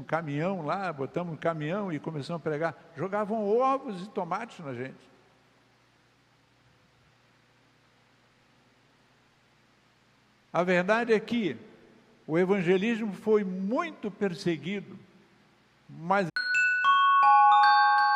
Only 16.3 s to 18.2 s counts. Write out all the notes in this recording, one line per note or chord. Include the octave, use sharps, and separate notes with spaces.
F#6
E7
C#6
G#5
D#6
G6
G6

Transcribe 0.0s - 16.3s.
caminhão lá, botamos um caminhão e começamos a pregar, jogavam ovos e tomates na gente. A verdade é que o evangelismo foi muito perseguido, mas,